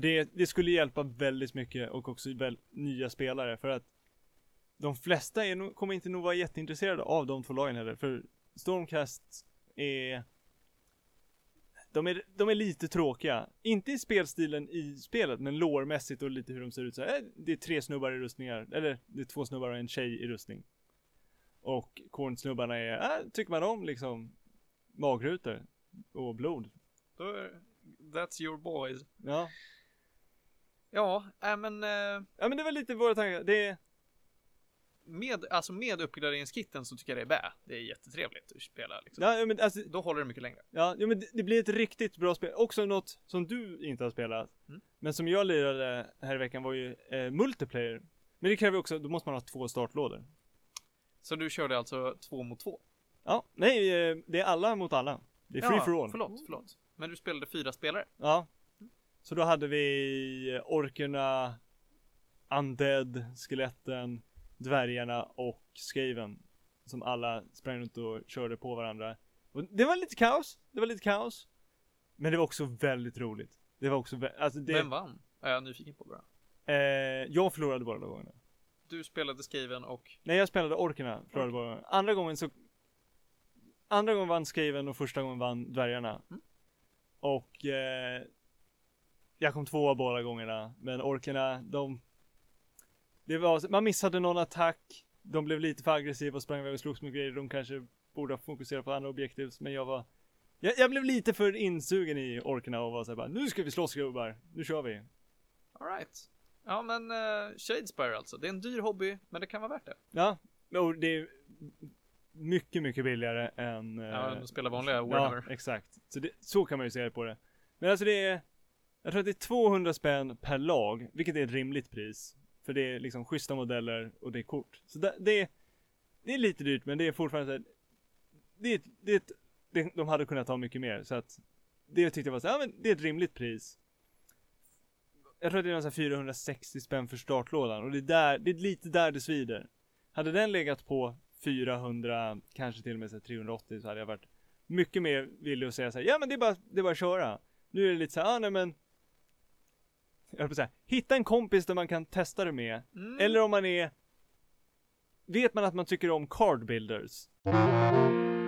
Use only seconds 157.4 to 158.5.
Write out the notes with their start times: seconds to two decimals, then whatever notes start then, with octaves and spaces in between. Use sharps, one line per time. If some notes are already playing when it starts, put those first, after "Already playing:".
157.46 G2
157.52 A2 F3
157.66 C3 F3
157.72 A#2
157.82 F4
157.91 C3 A#3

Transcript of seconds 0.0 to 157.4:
det, det skulle hjälpa väldigt mycket och också väl nya spelare för att de flesta är kommer inte nog vara jätteintresserade av de två lagen heller för Stormcast är de är, de är lite tråkiga. Inte i spelstilen i spelet, men lårmässigt och lite hur de ser ut så här. eh, Det är tre snubbar i rustningar, eller det är två snubbar och en tjej i rustning. Och kornsnubbarna är, äh, tycker man om liksom magrutor och blod. That's your boys. Ja. Ja, äh, men eh, Ja men det var lite våra tankar. Det är, med, alltså med uppgraderingskitten så tycker jag det är bä. Det är jättetrevligt att spela liksom. ja men alltså, Då håller det mycket längre. Ja, men det, det blir ett riktigt bra spel. Också något som du inte har spelat. Mm. Men som jag lirade här i veckan var ju eh, multiplayer. Men det kräver också, då måste man ha två startlådor. Så du körde alltså två mot två? Ja, nej, eh, det är alla mot alla. Det är free ja, for all. Förlåt, förlåt. Men du spelade fyra spelare? Ja. Så då hade vi eh, orkerna, undead, skeletten, dvärgarna och skaven. Som alla sprang runt och körde på varandra. Och det var lite kaos. Det var lite kaos. Men det var också väldigt roligt. Det var också, alltså det, Vem vann? Är jag nyfiken på bara. eh, jag förlorade båda gångerna. Du spelade skriven och Nej, jag spelade orkerna, förlorade båda gångerna. Andra gången så Andra gången vann skaven och första gången vann dvärgarna. Mm. Och eh, jag kom tvåa båda gångerna, men orkerna, de Det var, man missade någon attack, de blev lite för aggressiva och sprang iväg och slogs med grejer, de kanske borde ha fokuserat på andra objektiv, men jag var jag, jag blev lite för insugen i orkerna och var såhär bara, nu ska vi slåss gubbar, nu kör vi. alright. Ja men uh, Shadespire alltså. Det är en dyr hobby, men det kan vara värt det. Ja, och det är mycket, mycket billigare än... Ja, eh, de spelar vanliga Warhammer. Ja, exakt. Så, det, så kan man ju se på det. Men alltså det är, jag tror att det är 200 spänn per lag, vilket är ett rimligt pris. För det är liksom schyssta modeller och det är kort. Så det, det, är, det är lite dyrt, men det är fortfarande så här, det är, ett- det det, de hade kunnat ta mycket mer, så att det tyckte jag var såhär, ja men det är ett rimligt pris. Jag tror att det är någon 460 spänn för startlådan och det är där, det är lite där det svider. Hade den legat på 400, kanske till och med så 380 så hade jag varit mycket mer villig att säga så här, ja men det är bara, det är bara att köra. Nu är det lite så här, ah, nej men jag höll på att säga, hitta en kompis där man kan testa det med. Mm. Eller om man är Vet man att man tycker om card builders